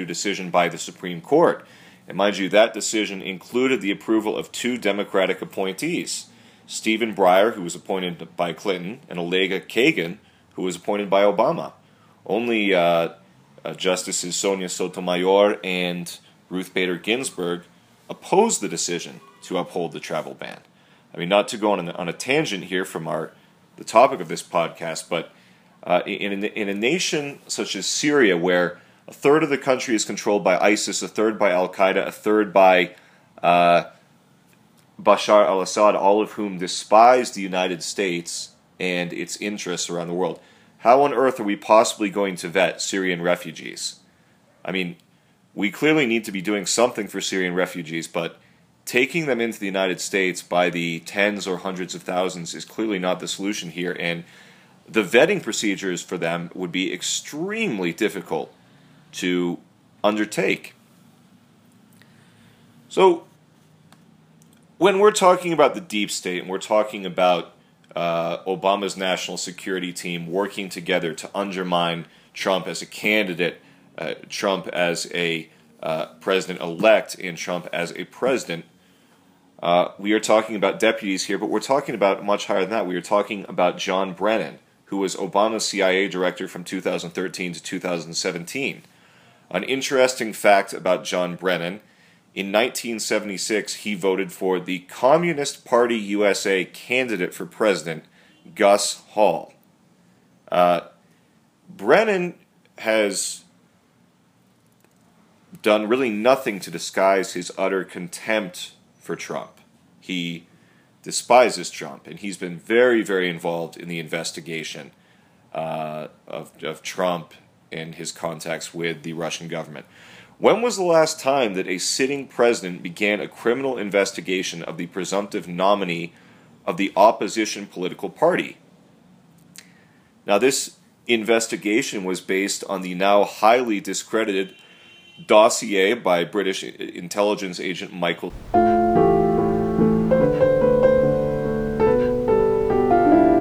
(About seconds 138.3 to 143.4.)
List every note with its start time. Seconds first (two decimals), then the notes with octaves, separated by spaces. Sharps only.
138.54 A2 F4
138.95 E3 A3 G4
139.38 A2
139.78 E3 A3
140.11 C5
140.20 D3 B4
140.41 C5
140.61 A3 B4
140.83 C5
141.03 D3
141.45 A3
141.80 A4
141.87 B2 B4
142.28 G3 A4
142.70 B2 G4
142.91 F4
143.05 D4
143.11 G3 E4